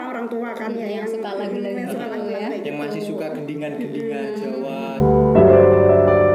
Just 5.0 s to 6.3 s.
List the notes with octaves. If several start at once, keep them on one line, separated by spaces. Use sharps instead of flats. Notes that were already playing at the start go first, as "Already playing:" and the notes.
Already playing: D2 D3 G3 B4
G2 F#3 E5
C5
D5
D5
E5
D5